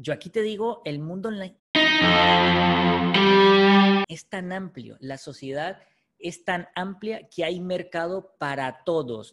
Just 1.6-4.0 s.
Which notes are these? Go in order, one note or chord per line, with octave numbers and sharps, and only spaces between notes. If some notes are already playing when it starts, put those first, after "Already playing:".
D#4
F2
G3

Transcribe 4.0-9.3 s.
es tan amplio, la sociedad es tan amplia que hay mercado para todos.